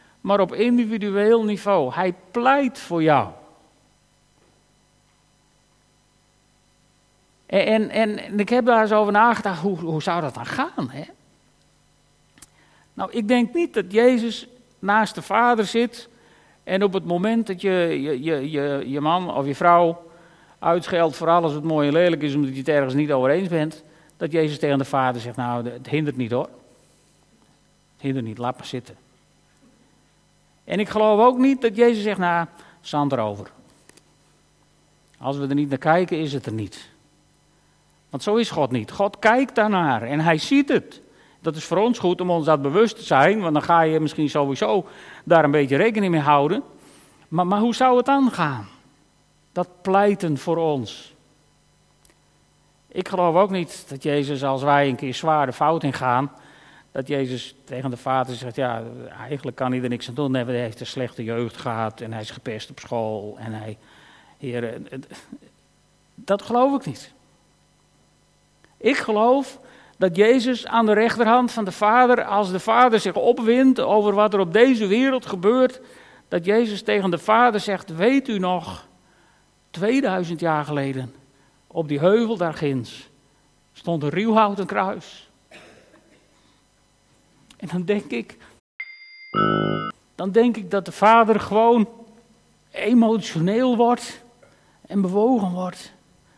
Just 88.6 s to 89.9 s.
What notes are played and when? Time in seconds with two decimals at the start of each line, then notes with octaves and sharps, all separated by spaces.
88.80 C7
89.34 G#1 D#6 E6 F#6